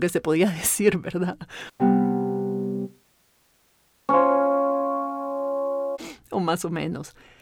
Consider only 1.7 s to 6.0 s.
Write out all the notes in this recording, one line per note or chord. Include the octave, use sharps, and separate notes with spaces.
C3 G3 B3
C#4 F4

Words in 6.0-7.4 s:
o más o menos.